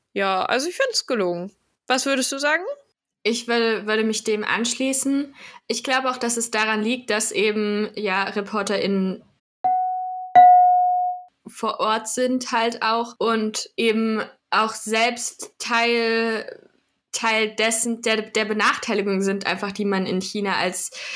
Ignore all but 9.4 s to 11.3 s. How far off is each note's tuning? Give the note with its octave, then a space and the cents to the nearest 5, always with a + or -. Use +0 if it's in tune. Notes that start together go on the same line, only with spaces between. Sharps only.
F#5 +0
F#5 -35